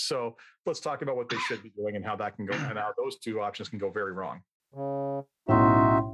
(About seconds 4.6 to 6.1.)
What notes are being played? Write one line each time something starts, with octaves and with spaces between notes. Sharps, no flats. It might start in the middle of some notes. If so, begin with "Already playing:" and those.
C#3
B1 A2 C#4 D#4 E4 F#4 E5 C6